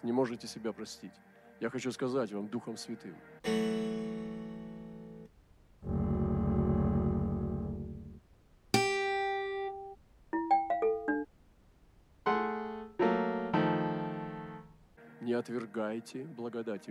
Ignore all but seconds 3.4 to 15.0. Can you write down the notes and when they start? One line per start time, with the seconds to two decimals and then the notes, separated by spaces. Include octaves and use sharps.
3.44 E3 F#3 A3
5.84 F#1 D2
8.74 G4
10.33 E4
10.51 G5
10.70 F5
10.82 A4
11.08 D4
12.26 A3 G#4 F#5 C6
12.99 F#3 A3 A#3
13.53 D#3 F3 A3